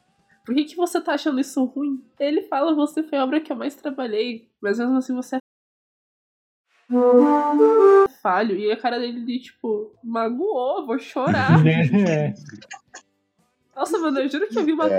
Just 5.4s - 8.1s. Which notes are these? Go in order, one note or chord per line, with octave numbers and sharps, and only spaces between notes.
B3
D4
A4
G4